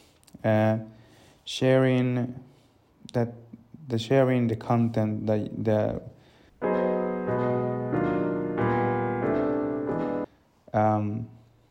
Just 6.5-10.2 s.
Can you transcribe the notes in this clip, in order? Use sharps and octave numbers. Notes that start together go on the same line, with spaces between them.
F#3 B3 D#4 G#4 C5
B2 G#3 B3
D#3 F#3 A#3 D4 F4
A#2 G3 B3
C3 E3 A3 D4
E3 G#3 B3 D4